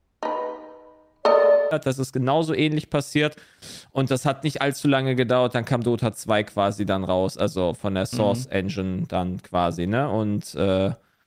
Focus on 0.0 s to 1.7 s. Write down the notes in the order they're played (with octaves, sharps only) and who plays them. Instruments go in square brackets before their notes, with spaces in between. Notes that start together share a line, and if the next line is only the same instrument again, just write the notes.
[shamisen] D#4 B4
[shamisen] A4 A#4 D#5 [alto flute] D5